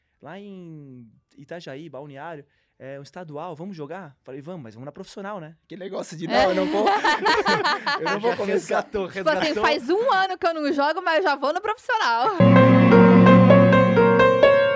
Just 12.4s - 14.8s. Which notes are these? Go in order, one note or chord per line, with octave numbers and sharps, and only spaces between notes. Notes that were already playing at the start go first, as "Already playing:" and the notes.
Already playing: A#2 F#3 C4 C#5
C5
A#4
C5
C#5
C5
A#4
C5
C#5